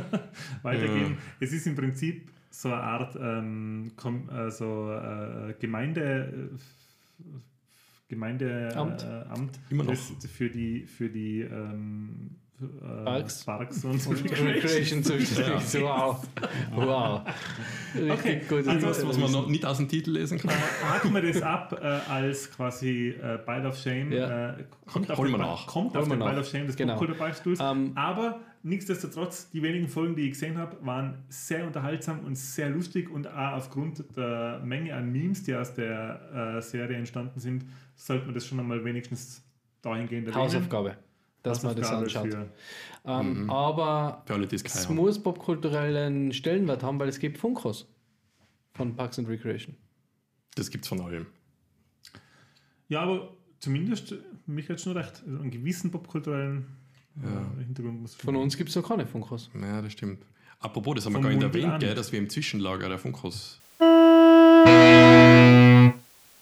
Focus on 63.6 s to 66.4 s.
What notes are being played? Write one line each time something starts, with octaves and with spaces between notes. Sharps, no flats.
E4
B2 B4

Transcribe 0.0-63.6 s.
weitergeben. Es ist im Prinzip so eine Art ähm, kom, also, äh, Gemeinde. Äh, Gemeindeamt Amt. äh, Amt Immer noch. das für die für die ähm, äh, Parks. Parks und, Und Recreation zuständig. So, Wow. Wow. Richtig Okay, gut. also Was, was man noch nicht aus dem Titel lesen kann. haken wir das ab äh, als quasi äh, Pile of Shame. Ja. Äh, kommt auf Holen den, nach. Kommt auf den nach. Of Shame des Genau. Popkulturbeistuhls. Ähm, Aber nichtsdestotrotz, die wenigen Folgen, die ich gesehen habe, waren sehr unterhaltsam und sehr lustig und auch aufgrund der Menge an Memes, die aus der äh, Serie entstanden sind, sollte man das schon einmal wenigstens dahingehend erwähnen. Hausaufgabe, dass man das anschaut. Ähm, Aber alle, die es es muss popkulturellen Stellenwert haben, weil es gibt Funkos von Parks and Recreation. Das gibt's von allem. Ja, aber zumindest, mich hat schon recht, also einen gewissen popkulturellen äh, Hintergrund muss Von uns gibt es noch keine Funkos. Ja, das stimmt. Apropos, das haben wir Vom gar nicht erwähnt, gell, dass wir im Zwischenlager der Funkos